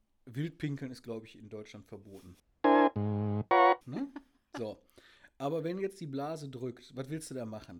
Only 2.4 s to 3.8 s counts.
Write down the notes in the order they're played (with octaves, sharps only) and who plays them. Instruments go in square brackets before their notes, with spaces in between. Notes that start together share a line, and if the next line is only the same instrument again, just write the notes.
[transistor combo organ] D4 E4 A#4 C5 G#5
G#2
F4 B4 C#5 F#5 A#5 C#6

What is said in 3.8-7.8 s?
Ne? so. Aber wenn jetzt die Blase drückt, was willst du da machen?